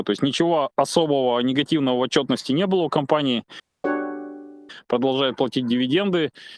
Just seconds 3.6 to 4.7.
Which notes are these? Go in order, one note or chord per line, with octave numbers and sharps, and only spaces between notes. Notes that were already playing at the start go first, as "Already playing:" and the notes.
D4 F#4 G4 A4 C#5 F#5